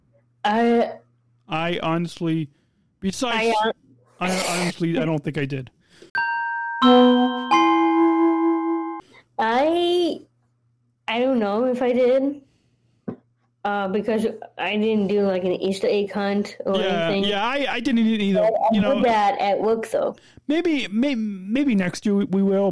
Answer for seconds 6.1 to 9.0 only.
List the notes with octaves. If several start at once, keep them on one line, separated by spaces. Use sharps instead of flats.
A#5 G6
B3 C6 E6 G7
E4 G#5 C6 C7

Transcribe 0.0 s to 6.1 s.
I I honestly, besides, I, uh, I honestly, I don't think I did.